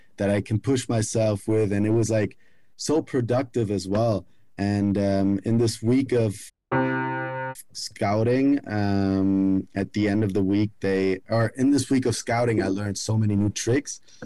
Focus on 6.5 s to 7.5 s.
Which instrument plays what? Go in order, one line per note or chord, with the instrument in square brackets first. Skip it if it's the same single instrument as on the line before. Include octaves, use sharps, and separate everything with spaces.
[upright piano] C3 [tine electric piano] E4 G4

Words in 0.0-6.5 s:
that I can push myself with, and it was like so productive as well. And um, in this week of